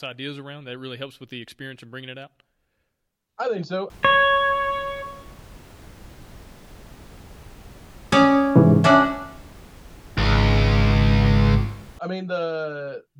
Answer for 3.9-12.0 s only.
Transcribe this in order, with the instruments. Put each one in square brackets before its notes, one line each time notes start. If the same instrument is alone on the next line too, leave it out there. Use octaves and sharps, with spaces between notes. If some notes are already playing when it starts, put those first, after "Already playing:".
[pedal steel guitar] C#5
[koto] C#4 C#5 D5 [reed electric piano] D#6
[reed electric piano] G#2 C3 E3
[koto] C#4 D4 F#4 [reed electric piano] E5
[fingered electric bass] G#1 [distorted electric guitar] C#2